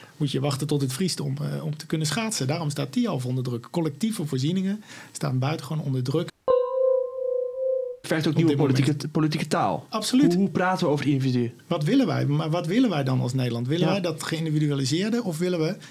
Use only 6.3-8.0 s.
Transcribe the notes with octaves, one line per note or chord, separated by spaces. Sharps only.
B4 C5